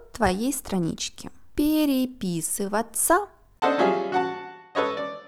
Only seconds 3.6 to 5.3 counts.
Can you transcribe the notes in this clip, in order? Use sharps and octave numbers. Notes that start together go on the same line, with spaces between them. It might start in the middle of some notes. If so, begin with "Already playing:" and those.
D4 A4 C5 D#5 F#5 A5
F#3 G3 C#4 F4 G#4 E5
F#4 F#5 A5
A4 B4 C#5 D#5
D5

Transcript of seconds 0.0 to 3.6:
твоей страничке. Переписываться.